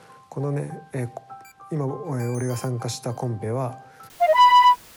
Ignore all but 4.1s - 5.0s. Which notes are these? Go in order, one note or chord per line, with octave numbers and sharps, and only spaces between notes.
F5
D#5
B5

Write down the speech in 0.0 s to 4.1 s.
このね、え今俺が参加したコンペは